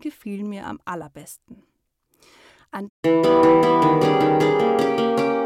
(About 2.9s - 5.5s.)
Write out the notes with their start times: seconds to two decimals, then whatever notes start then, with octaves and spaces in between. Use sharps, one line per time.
3.04 E3
3.23 G3 B3 E4
3.43 E3
3.63 G3 B3 E4
3.82 D#3
4.01 G3 C#4 G#4
4.21 D#3
4.40 G3 C#4 G#4
4.60 A#3
4.79 C#4 G4
4.98 A#3
5.17 C#4 G4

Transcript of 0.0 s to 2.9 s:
gefielen mir am allerbesten. An